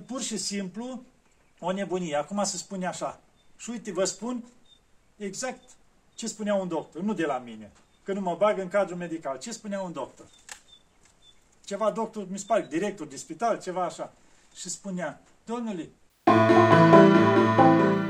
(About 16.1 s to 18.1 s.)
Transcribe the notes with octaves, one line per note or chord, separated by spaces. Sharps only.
A2 F4
A2
F4
E3 E4
G3 E4
A2
A2
E3 C4
G3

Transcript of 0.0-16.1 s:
pur și simplu o nebunie. Acum se spune așa. Și uite, vă spun exact ce spunea un doctor, nu de la mine, că nu mă bag în cadrul medical. Ce spunea un doctor? Ceva doctor, mi se pare, director de spital, ceva așa. Și spunea, domnule,